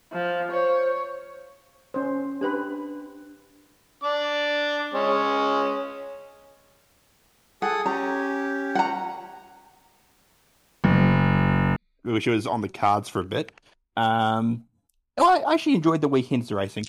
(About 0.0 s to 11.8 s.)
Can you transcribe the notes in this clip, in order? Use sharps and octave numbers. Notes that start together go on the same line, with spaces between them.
F3
C5 C#5
C#4 C5
D4 G4 B4 C5 C6
D4 D6
G#3 C#4
G#4 A4 F#5 D#6
C#4 G4 A#5
F#5 A#5
F#1